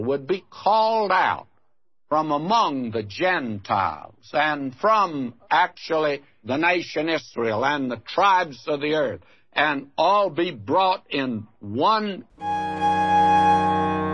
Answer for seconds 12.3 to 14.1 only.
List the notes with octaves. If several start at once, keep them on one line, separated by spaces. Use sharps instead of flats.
F#2 D#3 G#5
G#5